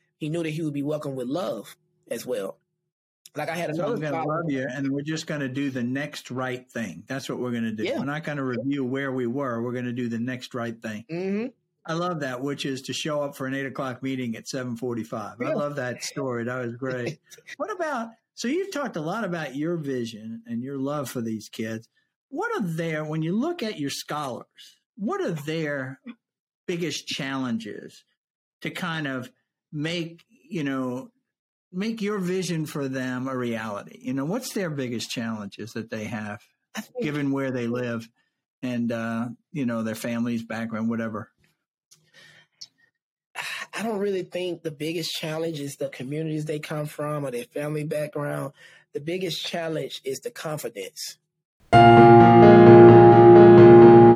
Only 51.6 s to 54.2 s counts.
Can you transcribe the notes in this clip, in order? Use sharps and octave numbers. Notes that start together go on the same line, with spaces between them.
A#2 F5
A#2
F3
G#3
A#2
A#2
F3
G#3
A#2
A#2